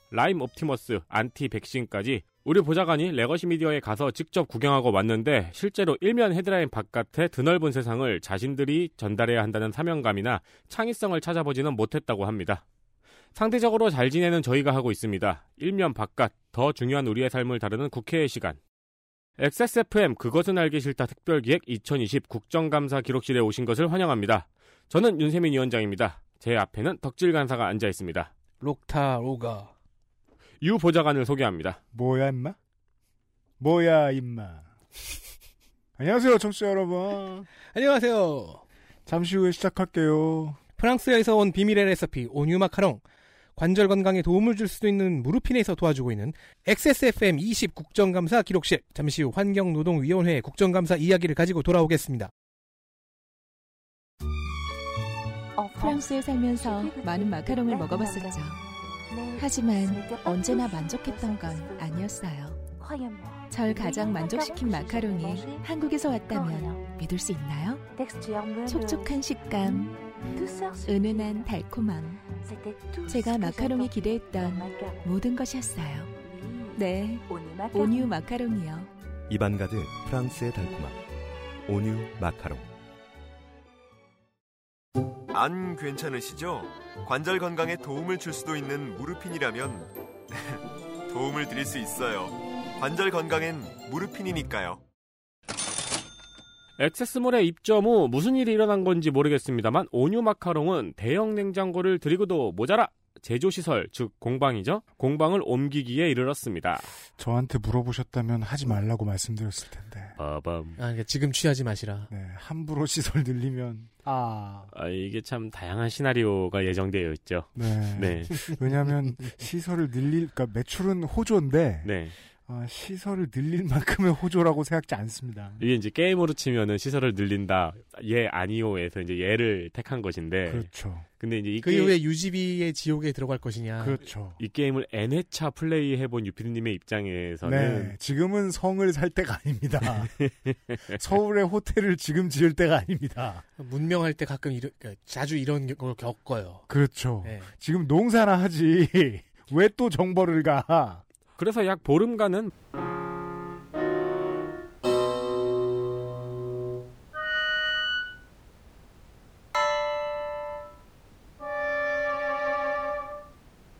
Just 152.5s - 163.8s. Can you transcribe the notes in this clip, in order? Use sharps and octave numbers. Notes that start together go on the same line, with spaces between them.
C#3 F3
B2 D#3 F#3 D#4 F4 F#4
B2 C4
D#5 F#6
D5 A5 B5 E6 C7
C#4 D5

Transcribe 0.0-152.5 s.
라임 옵티머스, 안티 백신까지 우리 보좌관이 legacy 미디어에 가서 직접 구경하고 왔는데 실제로 일면 헤드라인 바깥의 드넓은 세상을 자신들이 전달해야 한다는 사명감이나 창의성을 찾아보지는 못했다고 합니다. 상대적으로 잘 지내는 저희가 하고 있습니다. 일면 바깥, 더 중요한 우리의 삶을 다루는 국회의 시간. XSFM 그것은 알기 싫다 특별기획 2020 국정감사 기록실에 오신 것을 환영합니다. 저는 윤세민 위원장입니다. 제 앞에는 덕질 간사가 앉아 있습니다. 록타 로가 유 보좌관을 소개합니다. 뭐야 임마? 뭐야 임마? 안녕하세요 청취자 여러분. 안녕하세요. 잠시 후에 시작할게요. 프랑스에서 온 비밀의 레시피 온유 마카롱 관절 건강에 도움을 줄 수도 있는 무르핀에서 도와주고 있는 XSFM 20 국정감사 기록실 잠시 후 환경노동위원회 국정감사 이야기를 가지고 돌아오겠습니다. 프랑스에 살면서 많은 마카롱을 먹어봤었죠. 하지만 언제나 만족했던 건 아니었어요. 절 가장 만족시킨 마카롱이 한국에서 왔다면 믿을 수 있나요? 촉촉한 식감, 은은한 달콤함. 제가 마카롱이 기대했던 모든 것이었어요. 네, 온유 마카롱이요. 가득 프랑스의 달콤함. 온유 마카롱. 안 괜찮으시죠? 관절 건강에 도움을 줄 수도 있는 무르핀이라면 도움을 드릴 수 있어요. 관절 건강엔 무르핀이니까요. 액세스몰에 입점 후 무슨 일이 일어난 건지 모르겠습니다만 온유 마카롱은 대형 냉장고를 들이고도 모자라 제조시설, 즉 공방이죠. 공방을 옮기기에 이르렀습니다. 저한테 물어보셨다면 하지 말라고 말씀드렸을 텐데. 빠밤. 아, 그러니까 지금 취하지 마시라. 네, 함부로 시설 늘리면 아, 아, 이게 참 다양한 시나리오가 예정되어 있죠. 네. 네. 왜냐하면 시설을 늘릴, 그러니까 매출은 호조인데 네. 아, 시설을 늘릴 만큼의 호조라고 생각지 않습니다. 이게 이제 게임으로 치면은 시설을 늘린다. 예, 아니오에서 이제 예를 택한 것인데. 그렇죠. 근데 이제 이, 그 게임, 이후에 유지비의 지옥에 들어갈 것이냐. 그렇죠. 이 게임을 N회차 플레이 해본 유피디님의 입장에서는 네, 지금은 성을 살 때가 아닙니다. 서울의 호텔을 지금 지을 때가 아닙니다. 문명할 때 가끔 이런, 그러니까 자주 이런 걸 겪어요. 그렇죠. 네. 지금 농사나 하지. 왜또 정보를 가? 그래서 약 보름간은